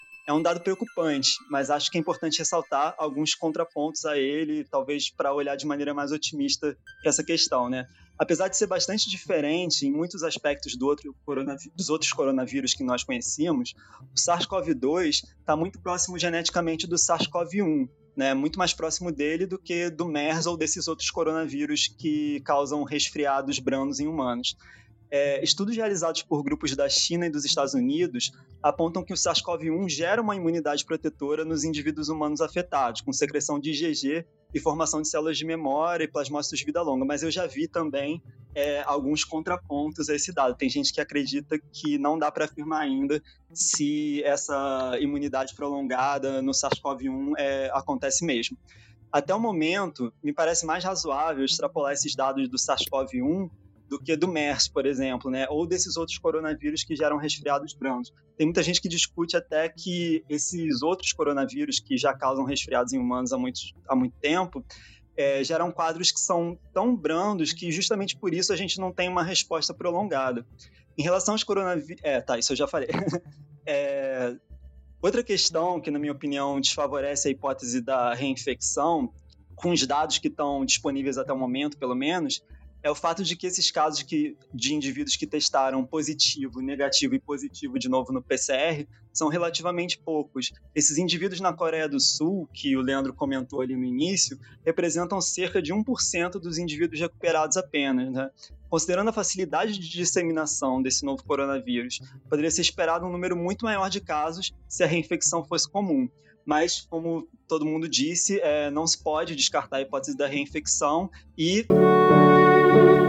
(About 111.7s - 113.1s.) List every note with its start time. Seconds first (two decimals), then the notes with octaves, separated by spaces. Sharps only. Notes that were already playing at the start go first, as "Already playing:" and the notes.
Already playing: D3 F#3 A3
111.79 F#4
112.09 D3 F#3 A3
112.70 D3 F#3 A3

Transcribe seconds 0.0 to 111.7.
É um dado preocupante, mas acho que é importante ressaltar alguns contrapontos a ele, talvez para olhar de maneira mais otimista essa questão, né? Apesar de ser bastante diferente em muitos aspectos do outro dos outros coronavírus que nós conhecíamos, o SARS-CoV-2 está muito próximo geneticamente do SARS-CoV-1, né, muito mais próximo dele do que do MERS ou desses outros coronavírus que causam resfriados brandos em humanos. É, estudos realizados por grupos da China e dos Estados Unidos apontam que o SARS-CoV-1 gera uma imunidade protetora nos indivíduos humanos afetados, com secreção de IgG e formação de células de memória e plasmócitos de vida longa. Mas eu já vi também é, alguns contrapontos a esse dado. Tem gente que acredita que não dá para afirmar ainda se essa imunidade prolongada no SARS-CoV-1 é, acontece mesmo. Até o momento, me parece mais razoável extrapolar esses dados do SARS-CoV-1 do que do MERS, por exemplo, né? ou desses outros coronavírus que geram resfriados brandos. Tem muita gente que discute até que esses outros coronavírus que já causam resfriados em humanos há muito, há muito tempo é, geram quadros que são tão brandos que justamente por isso a gente não tem uma resposta prolongada. Em relação aos coronavírus. É, tá, isso eu já falei. é, outra questão que, na minha opinião, desfavorece a hipótese da reinfecção, com os dados que estão disponíveis até o momento, pelo menos, é o fato de que esses casos que, de indivíduos que testaram positivo, negativo e positivo de novo no PCR são relativamente poucos. Esses indivíduos na Coreia do Sul, que o Leandro comentou ali no início, representam cerca de 1% dos indivíduos recuperados apenas. Né? Considerando a facilidade de disseminação desse novo coronavírus, poderia ser esperado um número muito maior de casos se a reinfecção fosse comum mas como todo mundo disse, é, não se pode descartar a hipótese da reinfecção e